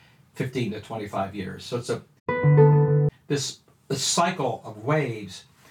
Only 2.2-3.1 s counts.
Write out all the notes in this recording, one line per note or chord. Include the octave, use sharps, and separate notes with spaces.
B3 B4
D3
B3 A4
B3
D3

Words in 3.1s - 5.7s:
this the cycle of waves